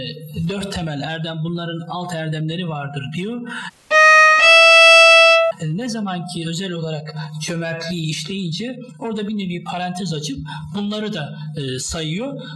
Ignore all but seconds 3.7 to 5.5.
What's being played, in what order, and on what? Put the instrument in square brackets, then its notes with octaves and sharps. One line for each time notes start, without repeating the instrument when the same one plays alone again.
[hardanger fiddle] D#5
E5